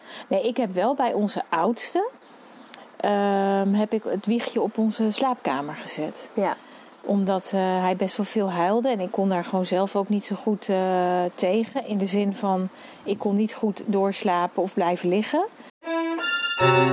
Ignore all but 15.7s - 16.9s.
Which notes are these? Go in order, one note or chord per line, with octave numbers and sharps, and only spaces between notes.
E4
F6 A6
C3 F#4 C#5 A#5 E6 A6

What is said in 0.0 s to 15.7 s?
nee, ik heb wel bij onze oudste... ehm, heb ik het wiegje op onze slaapkamer gezet. Ja. Omdat eh, hij best wel veel huilde. En ik kon daar gewoon zelf ook niet zo goed tegen. In de zin van, ik kon niet goed doorslapen of blijven liggen.